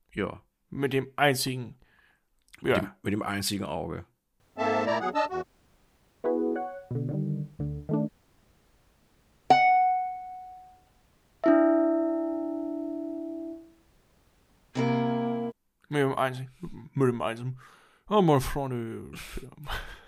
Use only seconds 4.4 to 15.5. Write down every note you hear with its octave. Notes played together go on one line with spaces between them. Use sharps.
G#2 A#3 C4 A4 E5 A5
A#2 A3 E4 D5 A#5
E2 F#3 G#4 F#5
D4 D#5 A5 E6
E2 F#4
B3 E4 F#4 G#4 B4
C#5 F#5
B2 D3
D3 D#3 G3
D2 D3
D#3 A3 D4
F#5
D4 E4 E5
C3 A#3 E4 A#4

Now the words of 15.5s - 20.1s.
mit dem einzigen. Mit dem einzigen. Oh, meine Freunde.